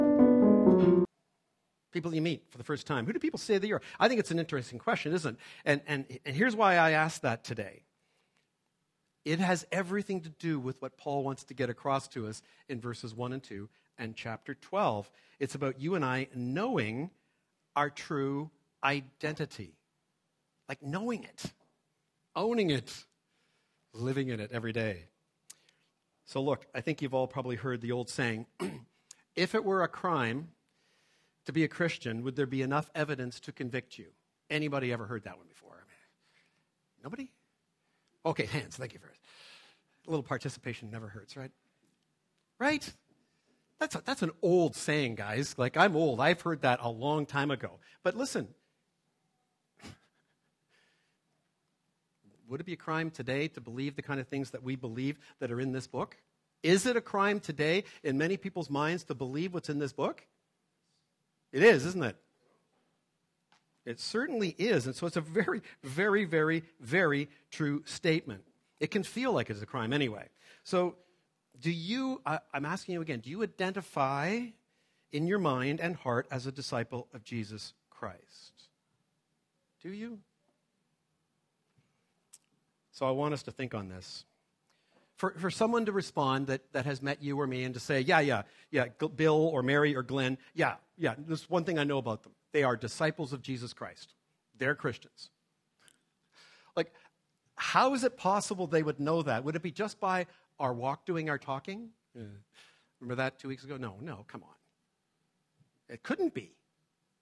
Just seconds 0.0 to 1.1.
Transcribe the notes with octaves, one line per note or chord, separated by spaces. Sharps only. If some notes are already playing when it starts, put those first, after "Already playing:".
Already playing: B3 D4
B3
G#3
F#3
F3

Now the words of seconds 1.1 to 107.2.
people you meet for the first time? Who do people say that you're? I think it's an interesting question, isn't it? And, and, and here's why I asked that today. It has everything to do with what Paul wants to get across to us in verses 1 and 2 and chapter 12. It's about you and I knowing our true identity. Like knowing it, owning it, living in it every day. So, look, I think you've all probably heard the old saying if it were a crime to be a Christian, would there be enough evidence to convict you? Anybody ever heard that one before? I mean, nobody? Okay, hands. Thank you for it. A little participation never hurts, right? Right? That's, a, that's an old saying, guys. Like, I'm old. I've heard that a long time ago. But listen, would it be a crime today to believe the kind of things that we believe that are in this book? Is it a crime today in many people's minds to believe what's in this book? It is, isn't it? It certainly is. And so it's a very, very, very, very true statement. It can feel like it's a crime anyway. So, do you, I, I'm asking you again, do you identify in your mind and heart as a disciple of Jesus Christ? Do you? So I want us to think on this. For, for someone to respond that, that has met you or me and to say, yeah, yeah, yeah, Bill or Mary or Glenn, yeah, yeah, there's one thing I know about them. They are disciples of Jesus Christ. They're Christians. Like, how is it possible they would know that? Would it be just by our walk doing our talking? Yeah. Remember that two weeks ago? No, no, come on. It couldn't be.